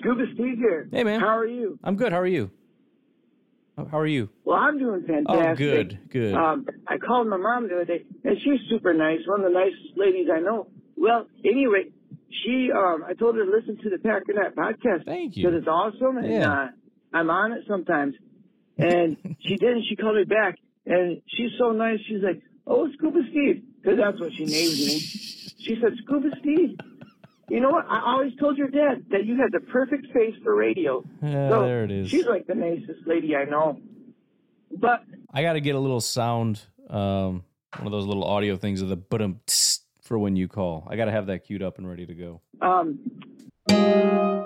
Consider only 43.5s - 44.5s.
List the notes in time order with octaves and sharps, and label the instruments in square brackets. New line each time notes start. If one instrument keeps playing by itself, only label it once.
[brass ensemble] G3 F4 D#5 [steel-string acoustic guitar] G#3